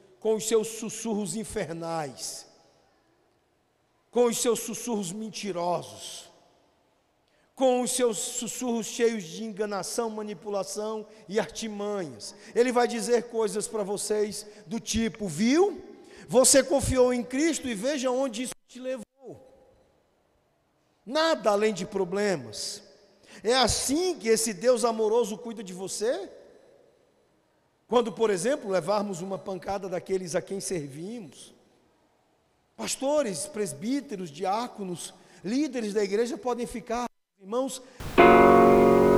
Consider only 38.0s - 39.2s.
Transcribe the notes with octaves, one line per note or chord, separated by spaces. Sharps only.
C#3 F#3 A#3 F4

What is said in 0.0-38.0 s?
com os seus sussurros infernais com os seus sussurros mentirosos, com os seus sussurros cheios de enganação, manipulação e artimanhas. Ele vai dizer coisas para vocês do tipo: viu? Você confiou em Cristo e veja onde isso te levou. Nada além de problemas. É assim que esse Deus amoroso cuida de você? Quando, por exemplo, levarmos uma pancada daqueles a quem servimos, Pastores, presbíteros, diáconos, líderes da igreja podem ficar, irmãos,